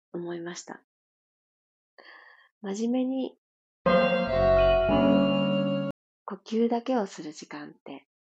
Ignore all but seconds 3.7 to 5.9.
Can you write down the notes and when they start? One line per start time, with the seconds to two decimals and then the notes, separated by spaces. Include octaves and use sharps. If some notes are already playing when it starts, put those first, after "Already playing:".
3.86 F#3 A#3 C5 F5
4.27 F#1 F#4 E5
4.57 F6 D#7 F#7
4.89 D3 G3 A#3 C#4 C#5 F6